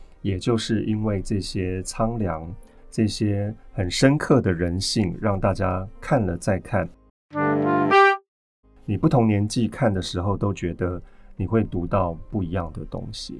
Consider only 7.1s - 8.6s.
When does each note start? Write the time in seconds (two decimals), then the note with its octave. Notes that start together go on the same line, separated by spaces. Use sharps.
7.34 G2 D3 A3 D4
7.63 F4
7.91 G4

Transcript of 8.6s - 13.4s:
你不同年纪看的时候，都觉得你会读到不一样的东西。